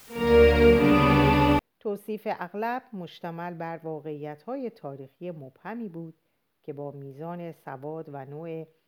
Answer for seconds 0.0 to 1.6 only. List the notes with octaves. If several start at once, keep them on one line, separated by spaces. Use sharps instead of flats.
D2 D3 F#3 A#3 A#4
D2 C#3 G3 B3 D4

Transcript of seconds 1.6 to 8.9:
توصیف اغلب مشتمل بر واقعیت های تاریخی مبهمی بود که با میزان سواد و نوع